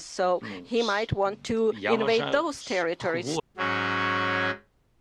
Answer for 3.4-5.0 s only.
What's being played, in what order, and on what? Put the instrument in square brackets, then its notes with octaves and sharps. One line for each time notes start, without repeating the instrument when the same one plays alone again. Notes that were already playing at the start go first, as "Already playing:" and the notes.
[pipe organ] G#2 F#3 C#4 F#4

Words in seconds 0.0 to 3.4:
So he might want to invade those territories